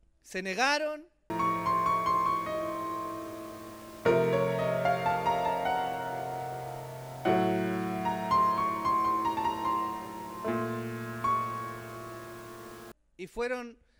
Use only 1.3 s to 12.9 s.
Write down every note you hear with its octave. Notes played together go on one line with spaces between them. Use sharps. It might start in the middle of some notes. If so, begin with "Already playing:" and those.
Already playing: A2 F3 A3 A#5
C#6
C6
C#6
C6
C#6
D#5
C3 F3 A3 A#4
C#5
D#5
F5
A5
A#5
A5
F#5
A2 F#3 A3 F#5
A#5
C6
C#6
C6
C6
A#5
A5
A#5
C6
A#2 A3
C#6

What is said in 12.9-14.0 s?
y fueron